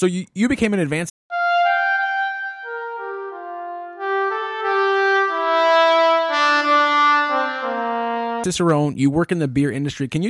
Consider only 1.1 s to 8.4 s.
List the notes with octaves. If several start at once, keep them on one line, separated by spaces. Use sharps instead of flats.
F5
G5
G5
A#4
G4
F4
G4
A4
G4
E4
D4
D4
C4
A#3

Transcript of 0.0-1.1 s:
So you you became an advanced